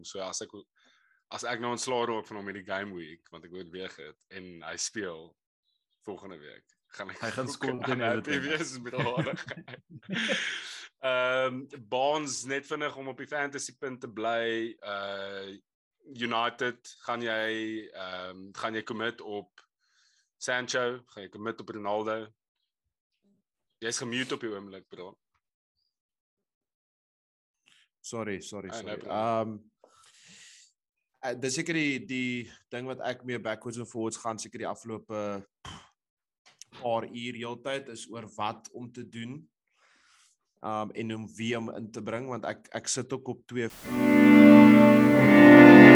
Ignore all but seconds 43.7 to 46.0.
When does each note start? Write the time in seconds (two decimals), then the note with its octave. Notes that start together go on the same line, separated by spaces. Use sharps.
43.85 B2 A3 D4
45.14 C3 G#3 B3 D4 F4